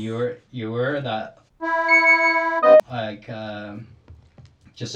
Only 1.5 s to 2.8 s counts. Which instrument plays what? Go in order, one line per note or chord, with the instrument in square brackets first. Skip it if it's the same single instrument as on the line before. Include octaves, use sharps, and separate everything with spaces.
[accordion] E4
[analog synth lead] C#7
[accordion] G2 B3 C4 [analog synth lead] D#5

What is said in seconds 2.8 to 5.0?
like um, just